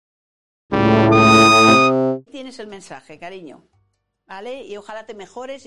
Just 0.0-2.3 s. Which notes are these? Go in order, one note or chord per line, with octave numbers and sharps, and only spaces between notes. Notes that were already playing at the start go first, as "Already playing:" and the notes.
C#2 A2 G3
D#6
C3